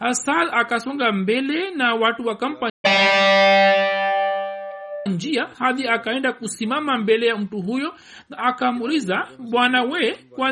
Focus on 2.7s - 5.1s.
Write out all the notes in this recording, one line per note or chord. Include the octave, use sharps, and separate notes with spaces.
D5 G5